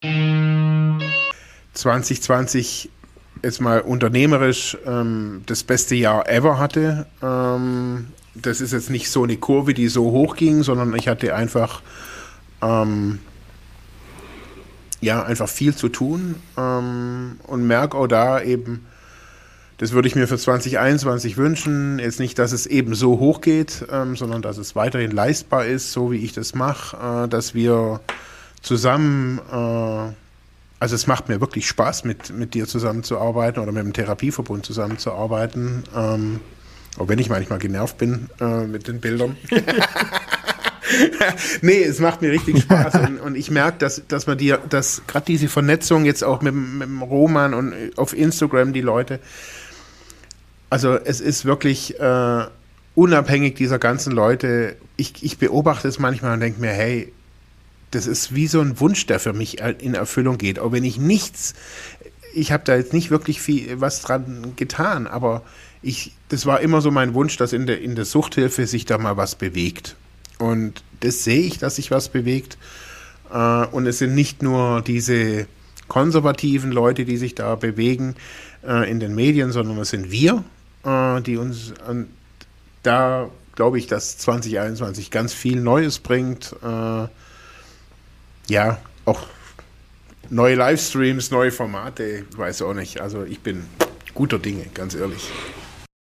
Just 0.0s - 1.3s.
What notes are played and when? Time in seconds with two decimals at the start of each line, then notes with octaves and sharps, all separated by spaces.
0.04 D#3
1.01 C#5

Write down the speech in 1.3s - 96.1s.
2020 jetzt mal unternehmerisch ähm, das beste Jahr ever hatte. Ähm, das ist jetzt nicht so eine Kurve, die so hoch ging, sondern ich hatte einfach ähm, ja einfach viel zu tun ähm, und merke auch da eben, das würde ich mir für 2021 wünschen. Jetzt nicht, dass es eben so hoch geht, ähm, sondern dass es weiterhin leistbar ist, so wie ich das mache, äh, dass wir zusammen, äh, also es macht mir wirklich Spaß, mit, mit dir zusammenzuarbeiten oder mit dem Therapieverbund zusammenzuarbeiten. Ähm, auch wenn ich manchmal genervt bin äh, mit den Bildern. nee, es macht mir richtig Spaß und, und ich merke, dass, dass man dir, dass gerade diese Vernetzung jetzt auch mit, mit dem Roman und auf Instagram die Leute, also es ist wirklich äh, unabhängig dieser ganzen Leute, ich, ich beobachte es manchmal und denke mir, hey, das ist wie so ein Wunsch, der für mich in Erfüllung geht. Auch wenn ich nichts, ich habe da jetzt nicht wirklich viel was dran getan, aber ich, das war immer so mein Wunsch, dass in der, in der Suchthilfe sich da mal was bewegt. Und das sehe ich, dass sich was bewegt. Äh, und es sind nicht nur diese konservativen Leute, die sich da bewegen äh, in den Medien, sondern es sind wir, äh, die uns da glaube ich, dass 2021 ganz viel Neues bringt. ja, auch neue Livestreams, neue Formate, weiß auch nicht. Also ich bin guter Dinge, ganz ehrlich.